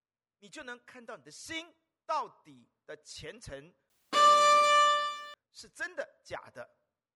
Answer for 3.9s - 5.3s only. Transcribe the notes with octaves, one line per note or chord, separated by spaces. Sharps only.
D5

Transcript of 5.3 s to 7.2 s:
是真的假的。